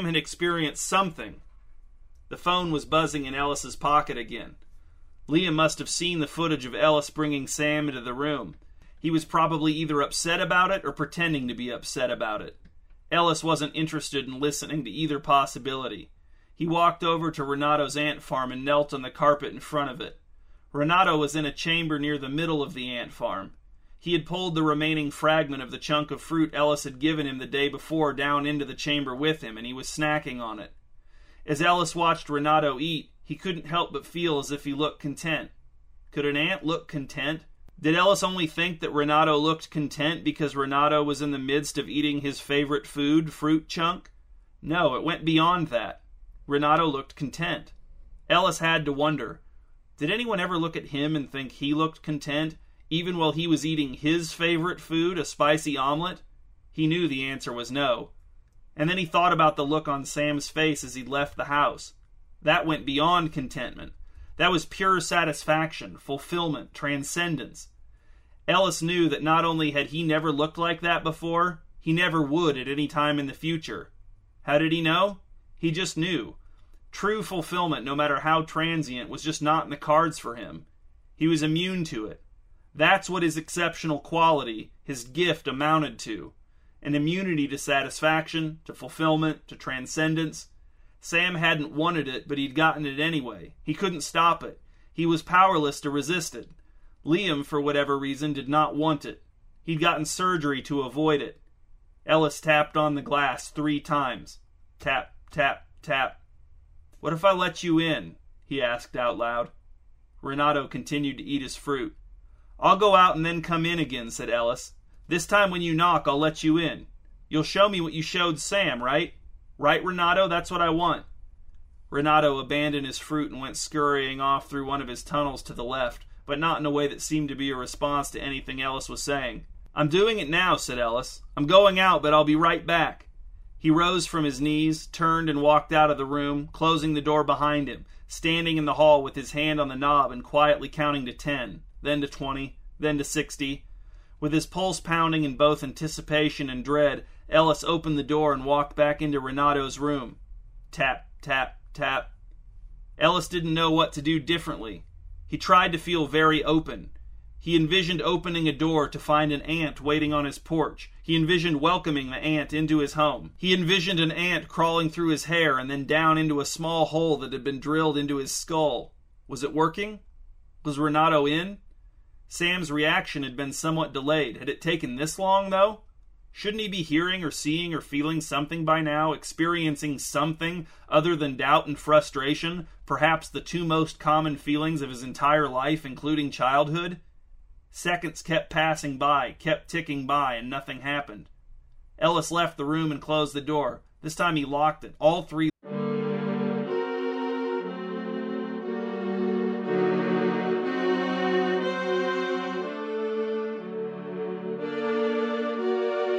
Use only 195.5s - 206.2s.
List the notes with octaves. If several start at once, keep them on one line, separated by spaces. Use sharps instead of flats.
D3 G3 A#3
C4 F#4 A#4
F#3 A3 C4
G3 A#3 F#4 A4
D3 F#3 A#3 D#4 F#4
F#3 C4 D#4 F#4
F#3 C4 F#4 C5
A3 D4 A4
D3 F#3 A3
A#3 D4 A4 D5
A#3 F#4 A#4 D5